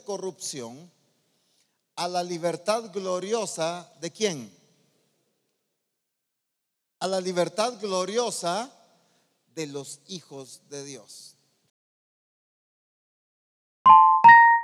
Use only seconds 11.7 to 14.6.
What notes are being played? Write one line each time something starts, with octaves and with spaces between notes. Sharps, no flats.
A5 C6
A#5 A#6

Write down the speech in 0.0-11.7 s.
corrupción a la libertad gloriosa de quién? A la libertad gloriosa de los hijos de Dios.